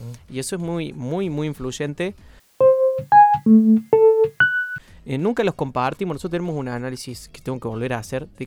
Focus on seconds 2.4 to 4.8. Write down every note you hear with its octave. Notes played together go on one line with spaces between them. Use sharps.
C5
G#5
A3
A4
F#6